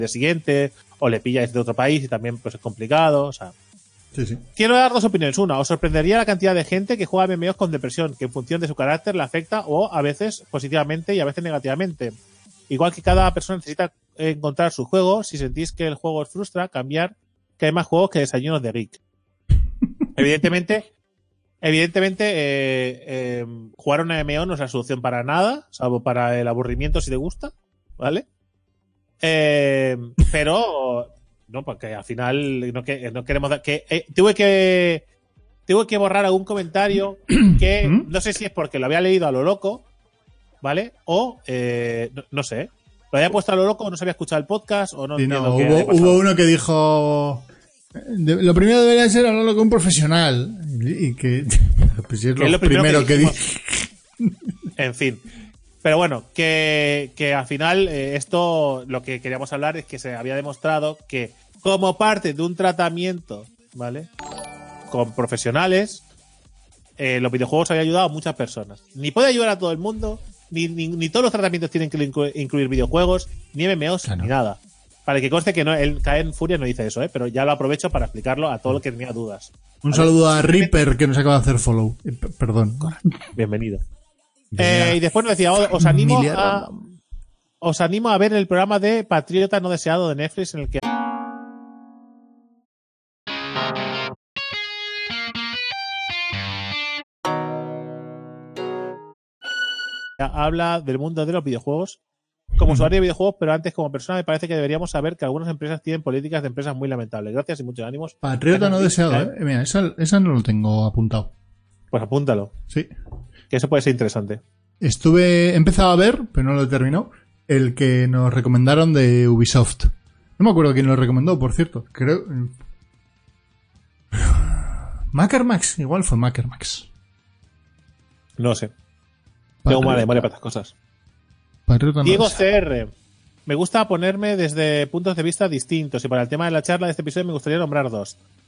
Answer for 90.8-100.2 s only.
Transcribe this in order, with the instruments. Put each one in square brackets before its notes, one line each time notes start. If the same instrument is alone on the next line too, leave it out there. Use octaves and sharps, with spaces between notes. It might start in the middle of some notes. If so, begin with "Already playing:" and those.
[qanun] A#3 B3 C#4
[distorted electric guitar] C#3 G#3
[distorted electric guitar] D#2 A#4 [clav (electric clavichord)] C3 G#3 A3
[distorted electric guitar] G2 A#2
A#3 F4
C#5
G#4
A#3
A#3
B4
G5
F4
G2
D4
[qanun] B2 D#3 D6 [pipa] F#3
[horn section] B2 F#3 [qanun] G#4 A#4 A#5
[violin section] F#6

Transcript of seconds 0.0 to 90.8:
día siguiente, o le pilláis de otro país y también pues es complicado. O sea, Sí, sí. Quiero dar dos opiniones. Una, os sorprendería la cantidad de gente que juega MMOs con depresión, que en función de su carácter la afecta o a veces positivamente y a veces negativamente. Igual que cada persona necesita encontrar su juego, si sentís que el juego os frustra, cambiar, que hay más juegos que desayunos de geek. evidentemente, evidentemente, eh, eh, jugar una MMO no es la solución para nada, salvo para el aburrimiento si te gusta, ¿vale? Eh, pero no, porque al final no, que, no queremos dar, que eh, tuve que tuve que borrar algún comentario que ¿Mm? no sé si es porque lo había leído a lo loco, ¿vale? O eh, no, no sé, lo había puesto a lo loco, no se había escuchado el podcast o no Sí, no, hubo, hubo uno que dijo. De- lo primero debería ser hablarlo con un profesional. Y, y que. Pues es lo, es lo primero primero, que que. En fin. Pero bueno, que, que al final eh, esto lo que queríamos hablar es que se había demostrado que como parte de un tratamiento, ¿vale? Con profesionales, eh, los videojuegos habían ayudado a muchas personas. Ni puede ayudar a todo el mundo, ni, ni, ni todos los tratamientos tienen que inclu- incluir videojuegos, ni MMOs, Claro. ni nada. Para que conste que no, el caer en furia no dice eso, ¿eh? pero ya lo aprovecho para explicarlo a todo el que tenía dudas. Un Vale. saludo a Reaper que nos acaba de hacer follow. Eh, perdón. Bienvenido. Eh, y después nos decía, "O- os animo a, os animo a ver el programa de Patriota no deseado de Netflix en el que